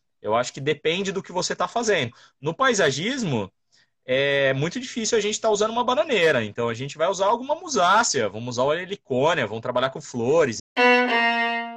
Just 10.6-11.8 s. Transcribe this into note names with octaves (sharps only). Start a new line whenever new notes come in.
B3
A#3